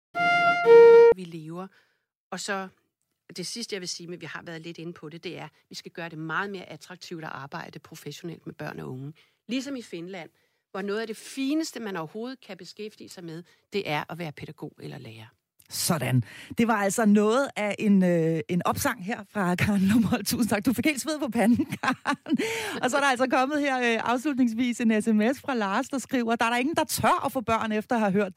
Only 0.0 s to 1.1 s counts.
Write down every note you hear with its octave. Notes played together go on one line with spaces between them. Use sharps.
F5
A#4